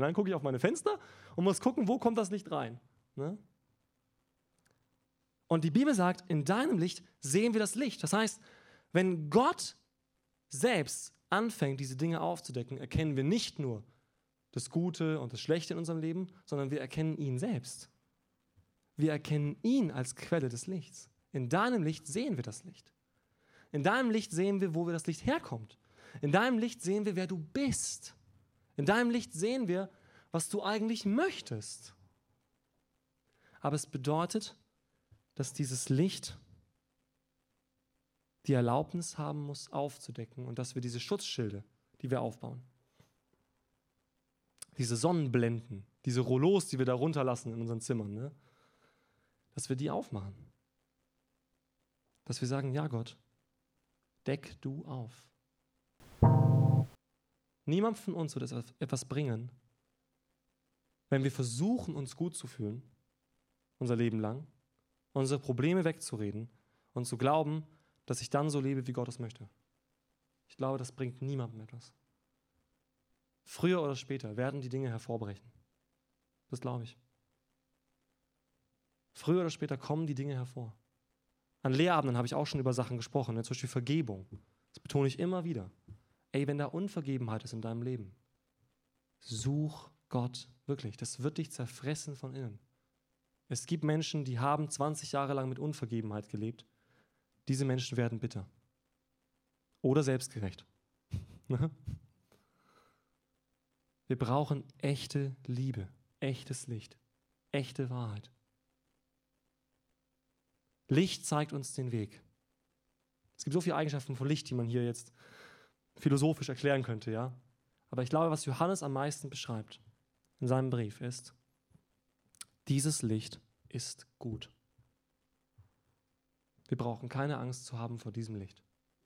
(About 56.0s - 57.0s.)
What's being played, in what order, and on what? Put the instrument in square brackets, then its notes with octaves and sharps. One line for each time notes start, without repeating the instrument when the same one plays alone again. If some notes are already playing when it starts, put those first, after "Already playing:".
[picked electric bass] A2 C3 D#3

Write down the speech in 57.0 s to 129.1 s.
Niemand von uns wird etwas bringen, wenn wir versuchen, uns gut zu fühlen unser Leben lang, unsere Probleme wegzureden und zu glauben, dass ich dann so lebe, wie Gott es möchte. Ich glaube, das bringt niemandem etwas. Früher oder später werden die Dinge hervorbrechen. Das glaube ich. Früher oder später kommen die Dinge hervor. An Lehrabenden habe ich auch schon über Sachen gesprochen, ne? zum Beispiel Vergebung. Das betone ich immer wieder. Ey, wenn da Unvergebenheit ist in deinem Leben, such Gott wirklich. Das wird dich zerfressen von innen. Es gibt Menschen, die haben 20 Jahre lang mit Unvergebenheit gelebt. Diese Menschen werden bitter. Oder selbstgerecht. Ne? Wir brauchen echte Liebe, echtes Licht, echte Wahrheit. Licht zeigt uns den Weg. Es gibt so viele Eigenschaften von Licht, die man hier jetzt philosophisch erklären könnte, ja. Aber ich glaube, was Johannes am meisten beschreibt in seinem Brief ist, dieses Licht ist gut. Wir brauchen keine Angst zu haben vor diesem Licht.